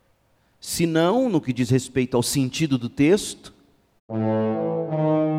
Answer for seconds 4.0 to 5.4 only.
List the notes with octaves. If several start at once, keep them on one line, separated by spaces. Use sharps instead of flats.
A2
E3
D#3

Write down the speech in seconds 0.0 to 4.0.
Se não, no que diz respeito ao sentido do texto,